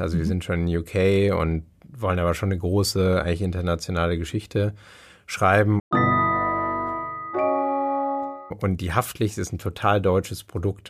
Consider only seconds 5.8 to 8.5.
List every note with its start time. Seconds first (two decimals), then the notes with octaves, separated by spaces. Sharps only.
5.93 G1 B2 E4 D#6 A6 B6
7.34 C#4 F#4 D#5 D7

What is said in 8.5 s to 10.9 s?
Und die Haftpflicht ist ein total deutsches Produkt.